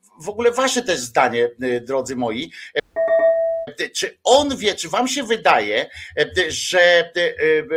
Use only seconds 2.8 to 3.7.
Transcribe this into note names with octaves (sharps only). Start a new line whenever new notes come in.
E5
E5
E5